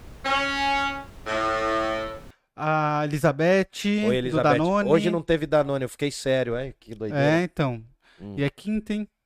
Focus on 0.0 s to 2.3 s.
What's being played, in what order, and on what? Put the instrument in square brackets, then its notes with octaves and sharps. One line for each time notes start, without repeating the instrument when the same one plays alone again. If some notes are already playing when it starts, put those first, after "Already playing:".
[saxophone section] C#4
A2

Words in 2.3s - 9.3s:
a Elizabeth, Oi, do Elizabeth. Danone. Hoje não teve Danone, eu fiquei sério, é? Que É, doideira. então. Hum. E é quinta, hein?